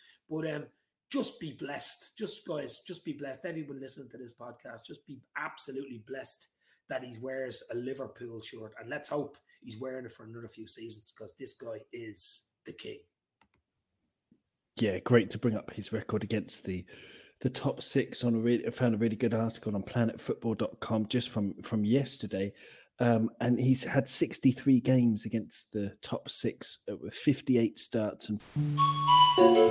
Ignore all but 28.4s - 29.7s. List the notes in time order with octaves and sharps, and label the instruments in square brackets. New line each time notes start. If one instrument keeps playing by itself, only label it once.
[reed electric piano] D3
[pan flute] C#6
B5
[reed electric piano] A#3 F4 F#4 [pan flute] C#5
[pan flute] A4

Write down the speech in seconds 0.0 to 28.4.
but um, just be blessed. Just guys, just be blessed. Everyone listening to this podcast, just be absolutely blessed that he wears a Liverpool shirt, and let's hope he's wearing it for another few seasons because this guy is the king. Yeah, great to bring up his record against the the top six on a really I found a really good article on planetfootball.com just from from yesterday. Um, and he's had 63 games against the top six uh, with 58 starts and